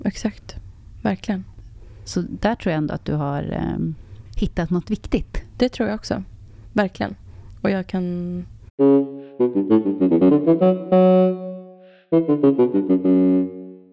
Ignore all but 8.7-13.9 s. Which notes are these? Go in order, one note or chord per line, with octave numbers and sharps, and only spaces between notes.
C#3
B2
G2
A2
G2
F#2
E2
F#2
D3
E3
F#3
F#3
E3
D3
C#3
B2
G2
F#2
F#2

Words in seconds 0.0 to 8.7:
Exakt. Verkligen. Så där tror jag ändå att du har eh, hittat något viktigt. Det tror jag också. Verkligen. Och jag kan